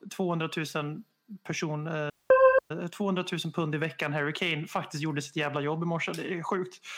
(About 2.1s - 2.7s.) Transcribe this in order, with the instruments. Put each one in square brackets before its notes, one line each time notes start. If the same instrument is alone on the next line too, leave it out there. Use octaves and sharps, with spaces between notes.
[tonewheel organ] C5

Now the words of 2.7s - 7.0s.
200 000 pund i veckan Harry Kane faktiskt gjorde sitt jävla jobb i morse. Det är sjukt.